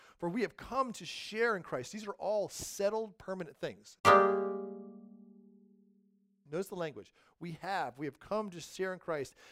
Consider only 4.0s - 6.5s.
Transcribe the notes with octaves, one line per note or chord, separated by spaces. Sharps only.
G3 G#3 A#3 G4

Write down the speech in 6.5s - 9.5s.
Notice the language. We have. We have come to share in Christ,